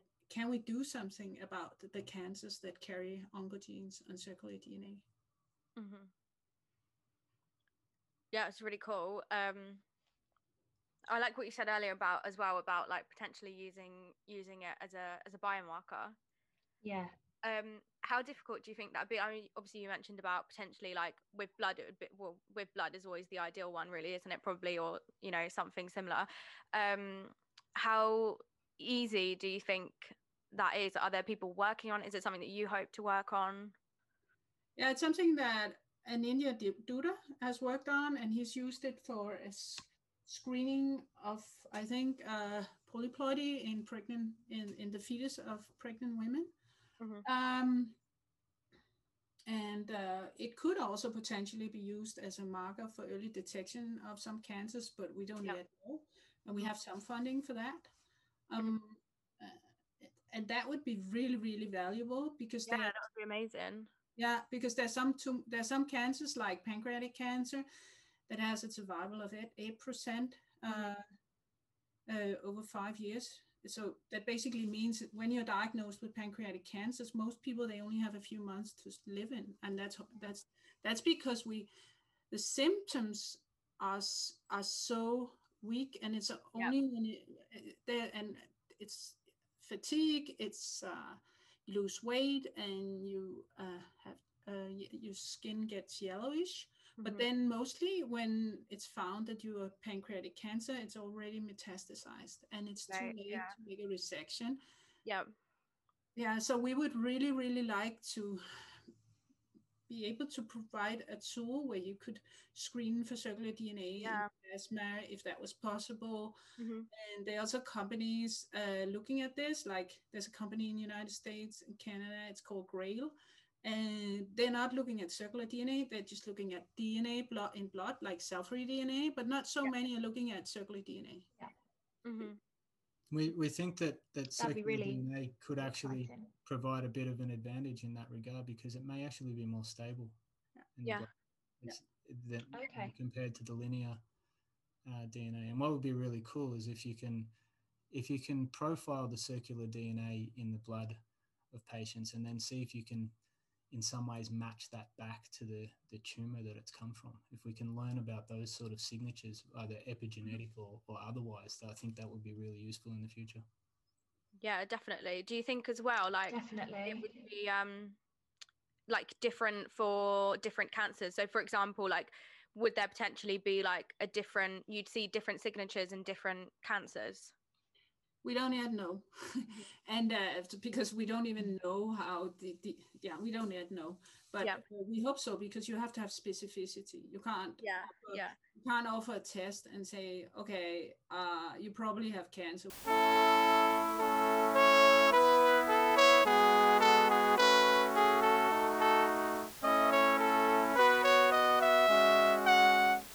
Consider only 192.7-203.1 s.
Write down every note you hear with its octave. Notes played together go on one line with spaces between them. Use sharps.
A3 C#4 E4 A4
A3 C#4 E4 A4
C#5
B3 E4 B4
A4
C#5
G#3 B3 F#4 G#4
A4
G#4
A3 C#4 F#4 B4
G#4
A4
A3 D#4 F#4
A4
A3 C#4 E4 D#5
C#5
A4
B3 F#4 B4
C#5
D#5
E5
G#3 C#4 F#4
F#5